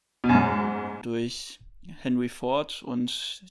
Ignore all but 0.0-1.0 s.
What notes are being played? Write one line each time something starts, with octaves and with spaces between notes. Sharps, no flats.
B2
F#2
G#2